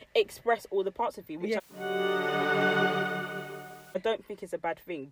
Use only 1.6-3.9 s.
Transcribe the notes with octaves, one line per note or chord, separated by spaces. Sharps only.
D3 F#3 G4 D#5 F#5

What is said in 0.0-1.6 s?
express all the parts of you, which Yeah.